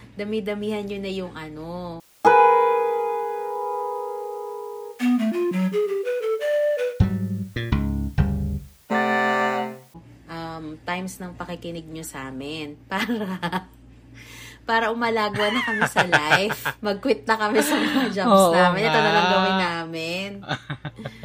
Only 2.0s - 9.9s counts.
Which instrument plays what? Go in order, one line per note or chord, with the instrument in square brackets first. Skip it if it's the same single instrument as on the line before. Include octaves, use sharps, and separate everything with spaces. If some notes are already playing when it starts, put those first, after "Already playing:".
[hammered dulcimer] G#4 A#4 B4
[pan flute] B3
A3
F4
F#3
G#4
G4
B4
A4
D5
B4
[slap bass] G#2 F#3 G3
A#2
C#2 G#2
G1 D2 C#3 G3
[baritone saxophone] C3 [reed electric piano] A3 A6 [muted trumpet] D5 [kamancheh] F#5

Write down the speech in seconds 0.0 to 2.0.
dami-damihan nyo na yung ano,